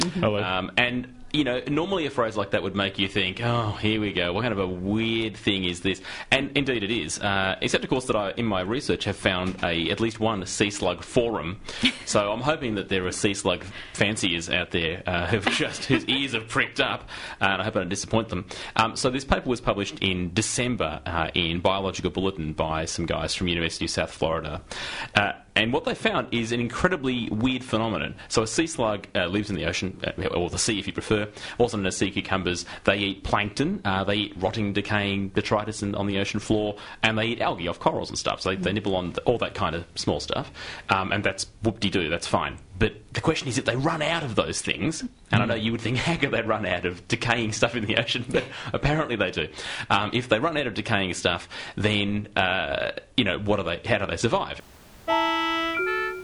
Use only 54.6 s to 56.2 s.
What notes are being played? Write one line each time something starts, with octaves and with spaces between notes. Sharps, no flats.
E4 E5 A5 A#5
F#4 F6 D7
A4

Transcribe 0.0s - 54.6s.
Hello. um, and you know, normally a phrase like that would make you think, "Oh, here we go. What kind of a weird thing is this?" And indeed, it is. Uh, except, of course, that I, in my research, have found a at least one sea slug forum. so I'm hoping that there are sea slug fanciers out there uh, who've just whose ears have pricked up, uh, and I hope I don't disappoint them. Um, so this paper was published in December uh, in Biological Bulletin by some guys from University of South Florida. Uh, and what they found is an incredibly weird phenomenon. So a sea slug uh, lives in the ocean, uh, or the sea if you prefer, also known as sea cucumbers. They eat plankton, uh, they eat rotting, decaying detritus in, on the ocean floor, and they eat algae off corals and stuff. So they, they nibble on the, all that kind of small stuff. Um, and that's whoop-de-doo, that's fine. But the question is if they run out of those things, and I know you would think, how could they run out of decaying stuff in the ocean? But apparently they do. Um, if they run out of decaying stuff, then, uh, you know, what are they, how do they survive?